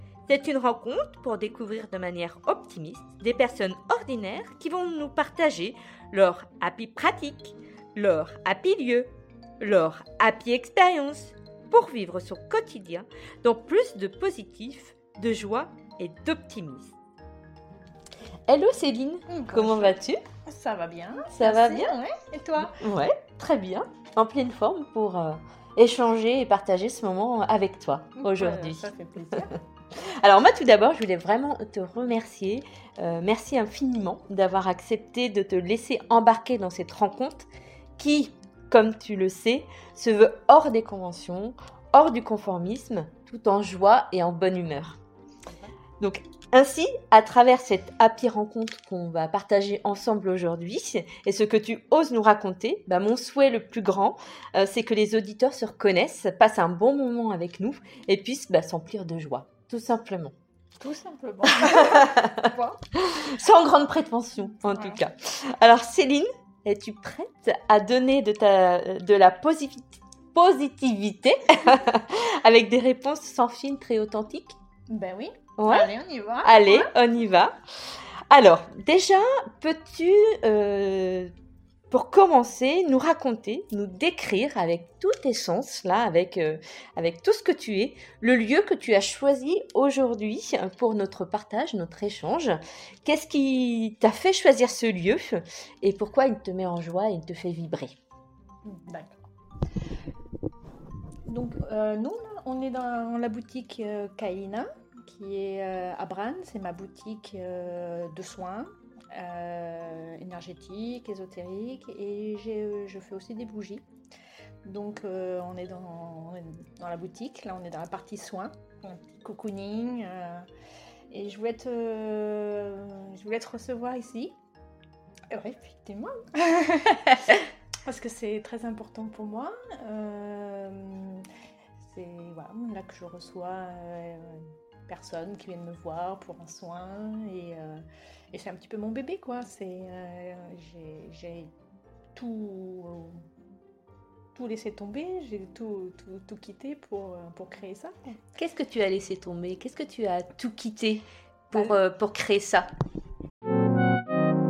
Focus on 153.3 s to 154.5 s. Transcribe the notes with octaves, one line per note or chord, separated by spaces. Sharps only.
A#2 F#3 C4 A4
F#5
D#3 F#3 C4 D#5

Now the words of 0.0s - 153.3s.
C'est une rencontre pour découvrir de manière optimiste des personnes ordinaires qui vont nous partager leur happy pratique, leur happy lieu, leur happy expérience pour vivre son quotidien dans plus de positif, de joie et d'optimisme. Hello Céline, comment vas-tu? Ça va bien. Ça va bien? Ouais. Et toi? Ouais, très bien. En pleine forme pour euh, échanger et partager ce moment avec toi aujourd'hui. Ça fait plaisir. Alors moi tout d'abord, je voulais vraiment te remercier. Euh, merci infiniment d'avoir accepté de te laisser embarquer dans cette rencontre qui, comme tu le sais, se veut hors des conventions, hors du conformisme, tout en joie et en bonne humeur. Donc ainsi, à travers cette happy rencontre qu'on va partager ensemble aujourd'hui, et ce que tu oses nous raconter, bah, mon souhait le plus grand, euh, c'est que les auditeurs se reconnaissent, passent un bon moment avec nous et puissent bah, s'emplir de joie, tout simplement. Tout simplement. Sans grande prétention, en tout cas. Alors Céline, es-tu prête à donner de, ta, de la positivité avec des réponses sans filtre et authentiques? Ben oui. Ouais. Allez, on y va. Allez, Ouais. on y va. Alors, déjà, peux-tu, euh, pour commencer, nous raconter, nous décrire avec tout tes sens, là, avec, euh, avec tout ce que tu es, le lieu que tu as choisi aujourd'hui pour notre partage, notre échange. Qu'est-ce qui t'a fait choisir ce lieu et pourquoi il te met en joie et il te fait vibrer? Donc, euh, nous, on est dans la boutique euh, Kaina, qui est euh, à Brannes. C'est ma boutique euh, de soins euh, énergétiques, ésotériques, et euh, je fais aussi des bougies. Donc, euh, on, est dans, on est dans la boutique. Là, on est dans la partie soins, un petit cocooning. euh, et je voulais, te, je voulais te recevoir ici. Ouais, effectivement. Parce que c'est très important pour moi. C'est voilà, là que je reçois personnes qui viennent me voir pour un soin et, euh, et c'est un petit peu mon bébé quoi. C'est euh, j'ai- tout tout laissé tomber, j'ai tout, tout, tout quitté pour, euh, pour créer ça. Qu'est-ce que tu as laissé tomber? Qu'est-ce que tu as tout quitté pour, euh, pour créer ça?